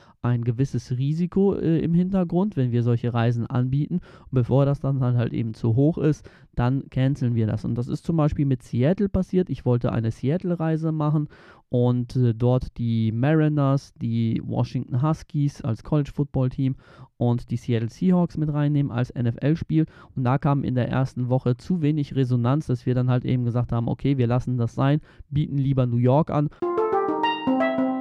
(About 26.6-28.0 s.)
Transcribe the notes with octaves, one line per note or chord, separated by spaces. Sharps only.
F4
A4
G4
D#4
A#5
C4
E5
C4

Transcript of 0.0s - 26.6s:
ein gewisses Risiko äh, im Hintergrund, wenn wir solche Reisen anbieten. Und bevor das dann halt eben zu hoch ist, dann canceln wir das. Und das ist zum Beispiel mit Seattle passiert. Ich wollte eine Seattle-Reise machen und äh, dort die Mariners, die Washington Huskies als College-Football-Team und die Seattle Seahawks mit reinnehmen als NFL-Spiel. Und da kam in der ersten Woche zu wenig Resonanz, dass wir dann halt eben gesagt haben, okay, wir lassen das sein, bieten lieber New York an.